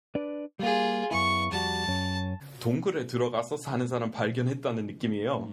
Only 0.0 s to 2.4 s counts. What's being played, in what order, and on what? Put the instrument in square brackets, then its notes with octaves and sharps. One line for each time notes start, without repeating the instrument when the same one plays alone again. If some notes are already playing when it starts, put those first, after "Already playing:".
[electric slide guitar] D4 B4 D5
[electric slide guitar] G3 A#3 [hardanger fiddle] F4 G#4
[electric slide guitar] F#2 B3 E4 [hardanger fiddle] C#6
[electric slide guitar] F2 G3 F#4 [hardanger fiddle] A5
[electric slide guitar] F#2 C#4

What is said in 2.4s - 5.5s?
동굴에 들어가서 사는 사람 발견했다는 느낌이에요.